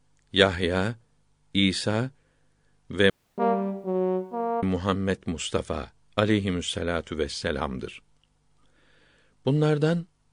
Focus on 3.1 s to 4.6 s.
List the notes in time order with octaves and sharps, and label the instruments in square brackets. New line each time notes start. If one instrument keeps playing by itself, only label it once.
[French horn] G3 [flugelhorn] A#3
[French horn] F#3
[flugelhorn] A#3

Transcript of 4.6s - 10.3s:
Muhammed Mustafa aleyhissalatu vesselam'dır. Bunlardan